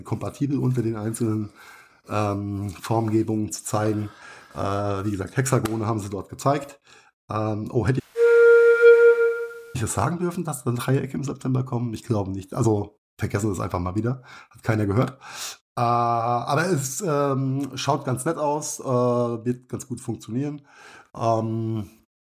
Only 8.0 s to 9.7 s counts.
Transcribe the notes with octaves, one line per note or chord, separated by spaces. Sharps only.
A#4